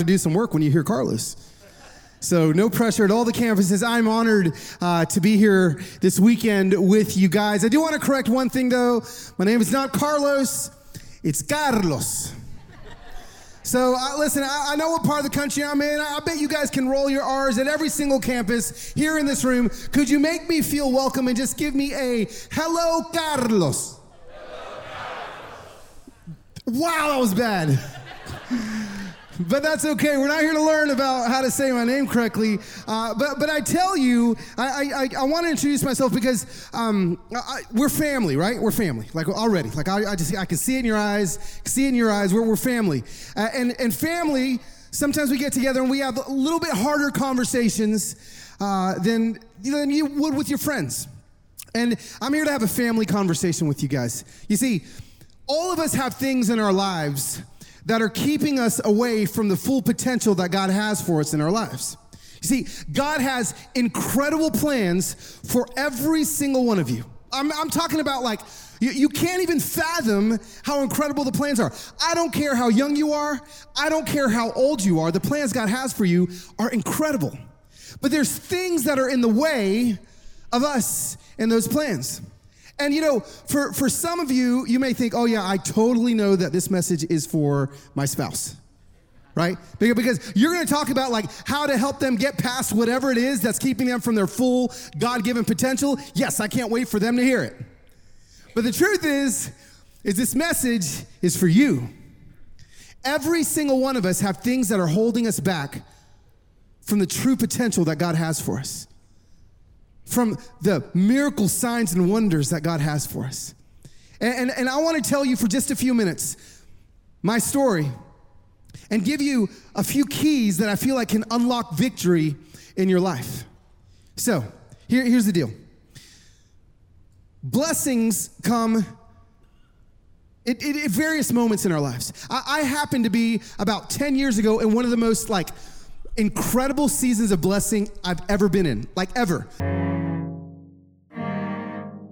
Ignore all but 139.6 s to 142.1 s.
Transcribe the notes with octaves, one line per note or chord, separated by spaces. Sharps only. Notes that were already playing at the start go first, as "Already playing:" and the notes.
Already playing: F#2 C#3 E3
G#2 D#3 G3 A#3